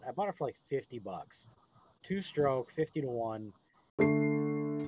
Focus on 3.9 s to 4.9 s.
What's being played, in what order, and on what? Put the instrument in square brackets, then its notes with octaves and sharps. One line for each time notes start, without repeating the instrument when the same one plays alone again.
[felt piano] D3 A3 C7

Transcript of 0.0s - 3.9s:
I bought it for like 50 bucks. Two stroke, 50 to 1.